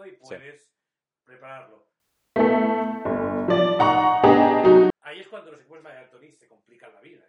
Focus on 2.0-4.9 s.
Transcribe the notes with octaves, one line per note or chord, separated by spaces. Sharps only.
A3 B3 E4 A4
G1
F3 D5
D#4 F#5 A#5 C#6
B3 D4 G4 G#4 D#5 A#5
F#3 D#4 F#4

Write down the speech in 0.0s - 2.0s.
y sí. puedes prepararlo.